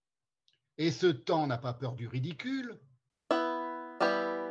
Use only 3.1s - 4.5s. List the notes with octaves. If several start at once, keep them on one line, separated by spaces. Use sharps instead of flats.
B3 E4 B4
E3 G3 B3 E4 G4